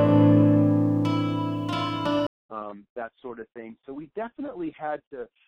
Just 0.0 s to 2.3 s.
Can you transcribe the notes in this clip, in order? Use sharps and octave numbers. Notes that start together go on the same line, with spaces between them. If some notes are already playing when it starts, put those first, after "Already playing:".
Already playing: A2 E3 C4 D4
E4
E4 F4
D4